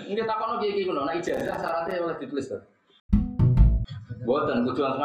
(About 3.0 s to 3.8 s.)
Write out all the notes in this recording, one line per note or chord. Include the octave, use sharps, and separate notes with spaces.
B3
B2
A1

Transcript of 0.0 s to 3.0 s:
ini takon iki iki ngono, nek ijazah syaratnya oleh ditulis to.